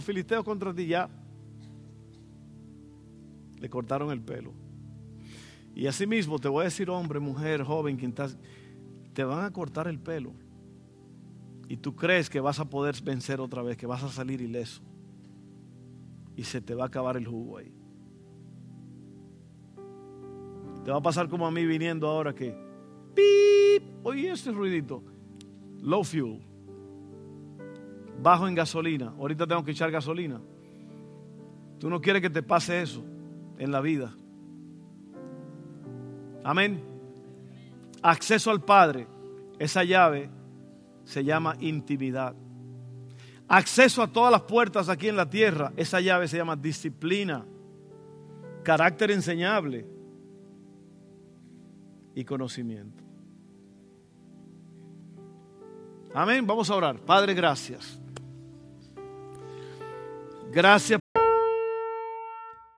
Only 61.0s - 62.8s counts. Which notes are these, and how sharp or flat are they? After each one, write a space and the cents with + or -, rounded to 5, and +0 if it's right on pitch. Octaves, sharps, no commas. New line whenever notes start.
A4 +40